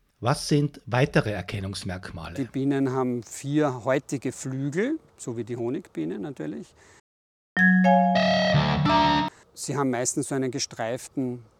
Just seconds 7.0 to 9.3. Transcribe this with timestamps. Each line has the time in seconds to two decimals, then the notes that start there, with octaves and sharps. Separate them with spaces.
7.57 F#3 G#6
7.84 C#5 F5 G#5
8.15 D#5 E5
8.54 D2
8.86 D4 E5 A#5 D6 E6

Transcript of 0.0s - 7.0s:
Was sind weitere Erkennungsmerkmale? Die Bienen haben vier häutige Flügel, so wie die Honigbiene natürlich.